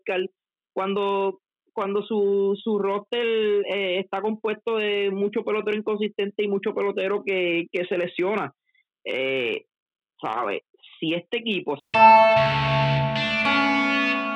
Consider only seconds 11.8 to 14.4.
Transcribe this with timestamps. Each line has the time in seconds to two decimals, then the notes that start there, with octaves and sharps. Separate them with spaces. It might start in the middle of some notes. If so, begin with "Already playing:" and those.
11.94 A3 A4
12.37 C#2
13.16 D4
13.45 B3 C#4